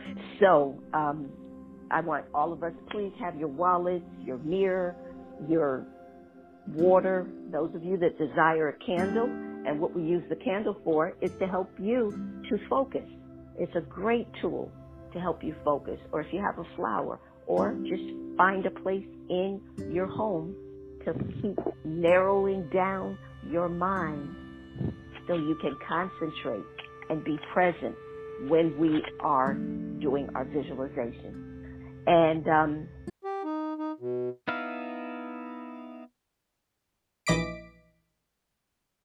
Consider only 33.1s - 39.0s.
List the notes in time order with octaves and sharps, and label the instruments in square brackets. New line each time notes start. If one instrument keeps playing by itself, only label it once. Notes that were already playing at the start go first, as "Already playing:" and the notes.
[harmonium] G4
D#4
D#4
B2
[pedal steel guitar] B3 D#4 E4 F5
[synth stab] A#1 E3 D#5 D6 B6 D7